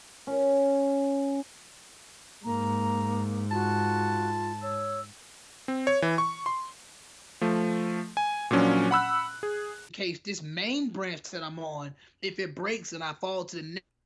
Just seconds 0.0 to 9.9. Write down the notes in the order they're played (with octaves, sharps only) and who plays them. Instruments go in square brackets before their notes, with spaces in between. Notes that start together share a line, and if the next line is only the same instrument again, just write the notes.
[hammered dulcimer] C#4
[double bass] G#2 [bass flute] A#3 [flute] A#5
[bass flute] F4 [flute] F#4 [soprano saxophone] A5
[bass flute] C#5 [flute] E6
[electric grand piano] C4
C#5
E3
C#6
C6
F3 A3
G#5
A#2 F3 F#3 C#4 D4
F#5 B5 E6 F#6
G#4